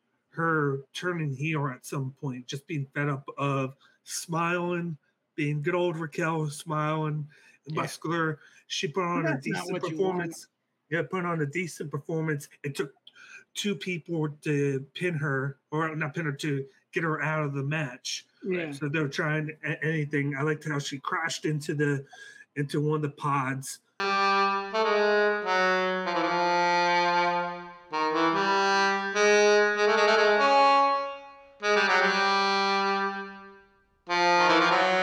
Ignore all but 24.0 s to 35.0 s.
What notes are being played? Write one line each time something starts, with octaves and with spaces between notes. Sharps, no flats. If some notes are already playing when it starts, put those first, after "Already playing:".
Already playing: G3
A3
G#3
F#3
F3
E3
F3
D#3
E3
G3
G#3
G#3
A3
G#3
A3
G#3
C#4
G#3
G3
F#3
G3
F3
D#3
E3
F3
F#3